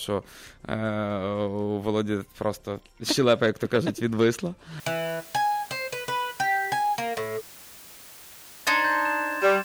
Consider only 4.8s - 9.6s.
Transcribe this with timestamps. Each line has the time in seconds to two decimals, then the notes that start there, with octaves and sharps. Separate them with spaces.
4.86 E3
5.35 G#5
5.71 C5
5.92 B4
6.08 B4
6.40 G4
6.72 G#5
6.98 A#3
7.17 A2
8.67 D4 D#4 C5 C6 G#6 A6
8.84 C6 G6
9.05 E7
9.42 G3 E7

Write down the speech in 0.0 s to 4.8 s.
що е, у Володі просто щелепа, як то кажуть, відвисла.